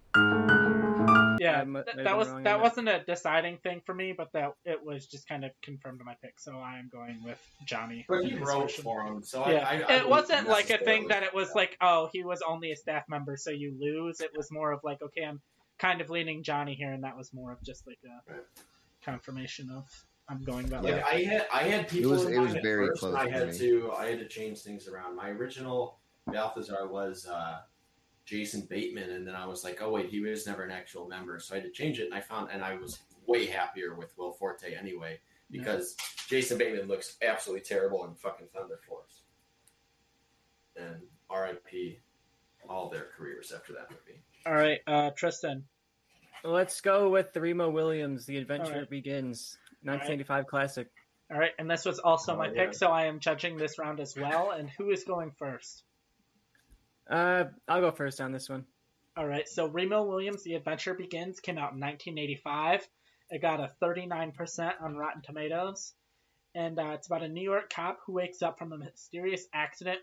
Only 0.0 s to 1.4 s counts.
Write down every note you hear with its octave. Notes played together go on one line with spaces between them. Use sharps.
G#2 F6
A3
C#2 F#6
A3
G#3
A2
D6
F6